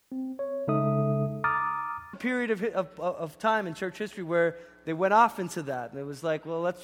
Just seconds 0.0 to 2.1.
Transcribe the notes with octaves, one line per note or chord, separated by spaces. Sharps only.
C4
C#5
C#3 G#3 D#4 A4 E5 D#6
A#5 D6 D#6 F6 A6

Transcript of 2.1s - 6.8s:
period of, of, of time in church history where they went off into that. And it was like, well, let's